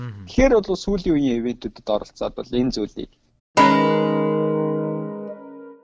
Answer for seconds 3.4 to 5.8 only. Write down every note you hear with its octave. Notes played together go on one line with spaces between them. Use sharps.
D#3 G#3 C#4 A#4 B4 B5